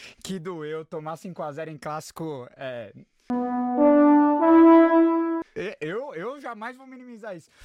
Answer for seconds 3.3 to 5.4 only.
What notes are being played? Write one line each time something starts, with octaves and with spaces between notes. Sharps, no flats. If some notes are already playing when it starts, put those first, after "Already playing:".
Already playing: B3
D4
E4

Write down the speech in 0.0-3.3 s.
que doeu. Tomar 5x0 em clássico é